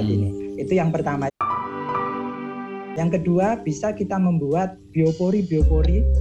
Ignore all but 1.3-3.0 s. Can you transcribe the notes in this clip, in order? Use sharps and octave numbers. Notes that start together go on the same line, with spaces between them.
D6
D3 G3 B3 G4 B4 B5
B5
D6
G3 B3 G4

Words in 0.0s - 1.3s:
ini. Itu yang pertama.